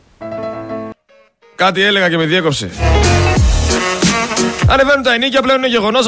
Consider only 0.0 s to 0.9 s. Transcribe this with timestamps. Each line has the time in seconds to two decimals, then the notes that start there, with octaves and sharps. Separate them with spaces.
0.21 A2 E5
0.32 E5
0.38 A3
0.43 E5
0.53 A2 E5
0.69 A3 E5